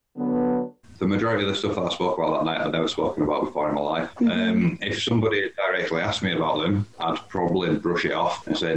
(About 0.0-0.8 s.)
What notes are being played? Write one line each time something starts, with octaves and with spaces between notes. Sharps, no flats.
D3 F#3 B3 D4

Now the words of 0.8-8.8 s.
The majority of the stuff that I spoke about that night, I'd never spoken about before in my life. Mm-hmm. Um, if somebody directly asked me about them, I'd probably brush it off and say,